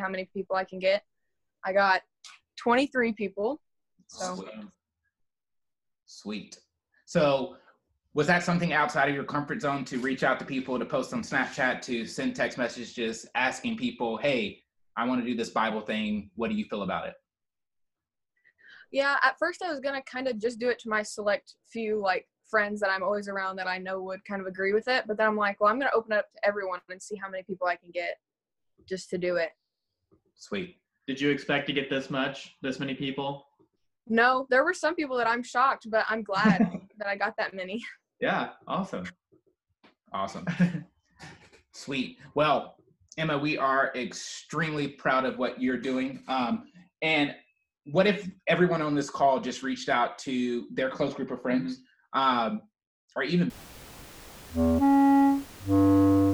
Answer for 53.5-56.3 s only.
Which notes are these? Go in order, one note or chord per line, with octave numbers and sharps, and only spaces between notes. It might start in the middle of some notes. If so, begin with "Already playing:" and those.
E2
C#4
G2